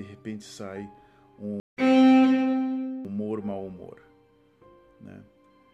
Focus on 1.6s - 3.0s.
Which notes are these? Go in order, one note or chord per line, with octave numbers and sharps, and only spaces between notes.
C4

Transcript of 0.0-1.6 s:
repente sai um